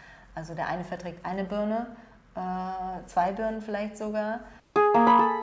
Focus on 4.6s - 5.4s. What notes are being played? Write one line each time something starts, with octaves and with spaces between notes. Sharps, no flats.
G#4
A#3
B5
A4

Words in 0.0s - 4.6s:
Also der eine verträgt eine Birne, äh, zwei Birnen vielleicht sogar